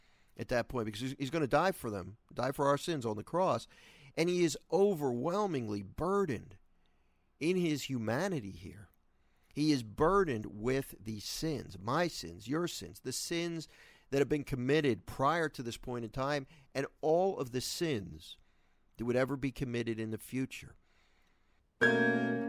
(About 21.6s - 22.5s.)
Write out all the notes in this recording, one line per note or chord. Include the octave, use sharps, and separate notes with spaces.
B2 A3 A#3 C#4 A#4 G6 G#6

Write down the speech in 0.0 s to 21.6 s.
at that point because he's going to die for them, die for our sins on the cross, and he is overwhelmingly burdened in his humanity here. He is burdened with these sins, my sins, your sins, the sins that have been committed prior to this point in time, and all of the sins that would ever be committed in the future.